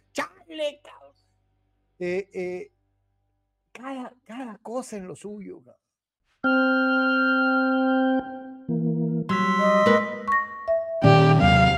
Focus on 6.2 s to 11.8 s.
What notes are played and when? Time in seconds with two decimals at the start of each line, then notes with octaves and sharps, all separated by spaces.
6.44 C4 G5 F6
8.69 E3 A#3
9.29 F#3 G3 C6 E6 B6
9.60 D#5
9.86 G#3 A#3 B4
10.28 C#6 A#6
10.68 E5
11.04 A#2 D#3 C#4 G4 D5 G5
11.41 D#2 C3 F#3 F5